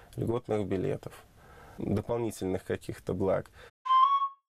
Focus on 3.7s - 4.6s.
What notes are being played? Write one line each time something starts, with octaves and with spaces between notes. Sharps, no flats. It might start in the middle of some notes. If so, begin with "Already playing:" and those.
C6
C#6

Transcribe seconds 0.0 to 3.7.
льготных билетов, дополнительных каких-то благ.